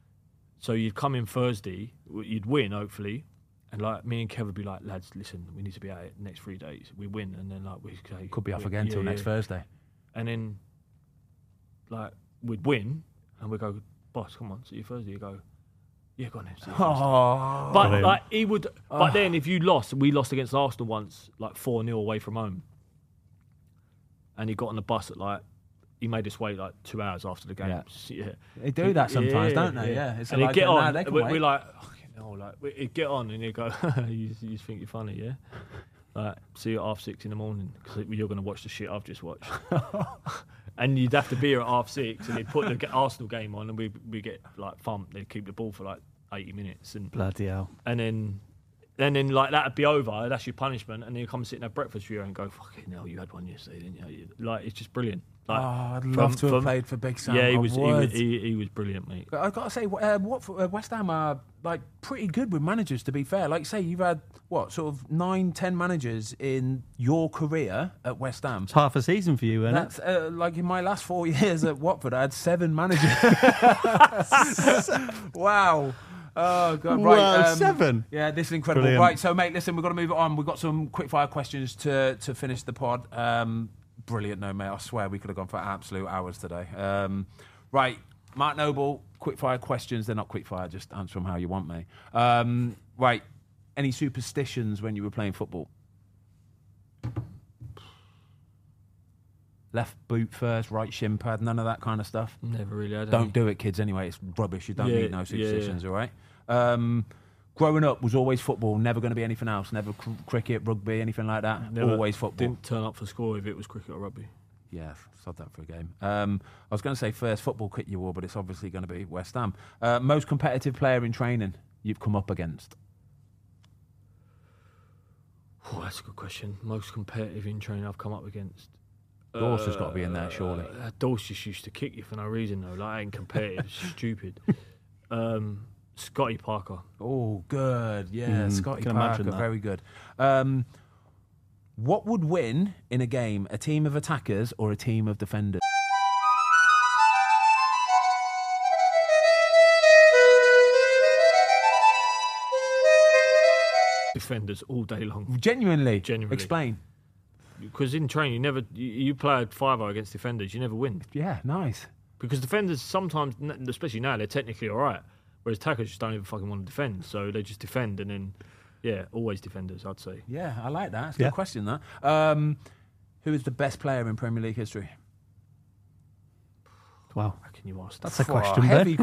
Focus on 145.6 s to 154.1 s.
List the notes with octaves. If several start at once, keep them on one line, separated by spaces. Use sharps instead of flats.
G5
B5
D#6
E6
F#6
D#6
B5
A5
G5
A5
A5
C6
B5
F#5
F#5
G5
E5
F#5
E5
D#5
E5
E5
D#5
B4
B4
C5
D#5
E5
F#5
G5
A5
B5
A5
B5
C5
D#5
C5
D#5
E5
F#5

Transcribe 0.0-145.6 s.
So you'd come in Thursday, you'd win hopefully, and like me and Kev would be like, lads, listen, we need to be out it next three days. We win, and then like we say, could be off again yeah, till next yeah. Thursday. And then like we'd win, and we go, boss, come on, see you Thursday. You go, yeah, go on then. see you Thursday." Oh, But like he would, but oh. then if you lost, we lost against Arsenal once, like four 0 away from home, and he got on the bus at like he made us wait like two hours after the game. Yeah. Yeah, They do that sometimes, don't they? Yeah. It's and like, get uh, nah, on. we- wait. we're like, "Fucking hell," like we- get on, and he'd go, you, "You think you're funny, yeah?" Like, see you at half six in the morning because you're going to watch the shit I've just watched. and you'd have to be here at half six, and they'd put the Arsenal game on, and we we get like thumped. They'd keep the ball for like eighty minutes, and Bloody hell. and then and then like that'd be over. That's your punishment, and then you come sit and have breakfast for you and go, "Fucking hell, you had one yesterday, didn't you?" You- Like it's just brilliant. Like, oh, I'd from- love to have from- played for Big Sam. Yeah, he was, he was he, he was brilliant, mate. But I've got to say, uh, what uh, West Ham are like pretty good with managers. To be fair, like say, you've had what sort of nine, ten managers in your career at West Ham. It's half a season for you, isn't it? Uh, like in my last four years at Watford, I had seven managers. wow. Oh god! Right, Wow, seven? Yeah, this is incredible. Brilliant. Right, so mate, listen, we've got to move it on. We've got some quick fire questions to to finish the pod. Um, brilliant, no mate. I swear we could have gone for absolute hours today. Um, right, Mark Noble, quick fire questions. They're not quick fire. Just answer them how you want, mate. Um, right, any superstitions when you were playing football? Left boot first, right shin pad, none of that kind of stuff. Never really had. Don't any. do it, kids. Anyway, it's rubbish. You don't Yeah, need no yeah, superstitions. All right. Um, growing up was always football, never going to be anything else, never cr- cricket, rugby, anything like that. Never- always football. Didn't turn up for score if it was cricket or rugby. Yeah, sod that for a game. Um, I was going to say first football kit you wore, but it's obviously going to be West Ham. Uh, most competitive player in training you've come up against? Oh, that's a good question. Most competitive in training I've come up against. Dawson's got to be in there, surely. Uh, Dawes just used to kick you for no reason though. Like I ain't competitive, stupid. Um, Scotty Parker. Oh, good. Yeah, Mm, Scotty can Parker, imagine that. very good. Um, what would win in a game, a team of attackers or a team of defenders?